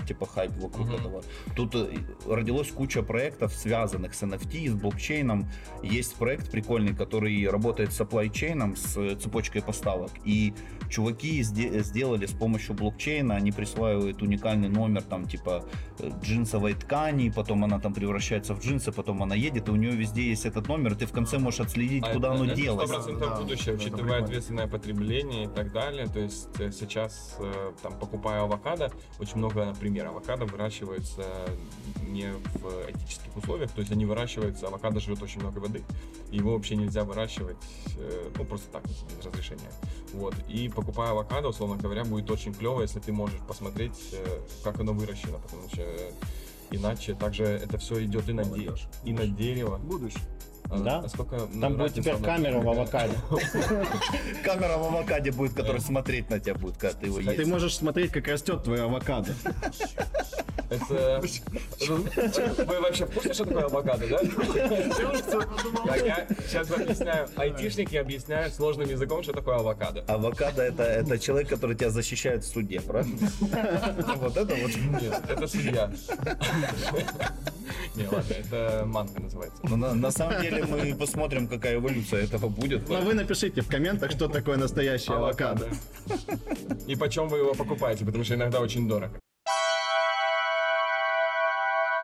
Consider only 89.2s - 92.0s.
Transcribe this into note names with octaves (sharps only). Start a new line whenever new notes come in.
E5 G5 B5 C#6 F#6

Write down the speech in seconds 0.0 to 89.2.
типа хайп вокруг Мгм. этого. Тут э, родилось куча проектов, связанных с NFT, с блокчейном. Есть проект прикольный, который работает с supply chain, с цепочкой поставок. И чуваки сде- сделали с помощью блокчейна, они присваивают уникальный номер, там, типа, э, джинсовой ткани, потом она там превращается в джинсы, потом она едет, и у нее везде есть этот номер, и ты в конце можешь отследить, А куда это- оно это делось. 100% Да, будущее, это учитывая ответственное потребление и так далее. То есть э, сейчас, э, там, покупая авокадо, очень много, например, авокадо выращивается не в этических условиях, то есть они выращиваются, авокадо жрет очень много воды, его вообще нельзя выращивать, ну, просто так, без разрешения. Вот. И покупая авокадо, условно говоря, будет очень клево, если ты можешь посмотреть, э, как оно выращено, потому что э, иначе также это все идет и на, де- и на дерево. Будущее. А- Да? а сколько Там будет теперь камера в авокадо. Камера в авокаде будет, которая смотреть на тебя будет, когда ты его А ты ешь. можешь смотреть, как растет твое авокадо. Это... Вы вообще в курсе, что такое авокадо, да? Я сейчас объясняю. Айтишники объясняют сложным языком, что такое авокадо. Авокадо это, это человек, который тебя защищает в суде, правильно? Вот это вот. Нет, это судья. Не, ладно, это манго называется. Но на, на самом деле мы посмотрим, какая эволюция этого будет. Но вы напишите в комментах, что такое настоящее авокадо. И почем вы его покупаете, потому что иногда очень дорого.